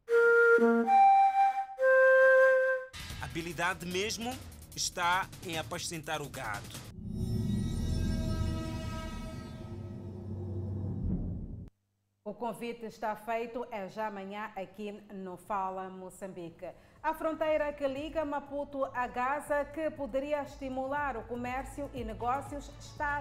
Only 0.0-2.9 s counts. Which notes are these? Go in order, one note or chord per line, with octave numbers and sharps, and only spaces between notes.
A#4
A#3
G5
C5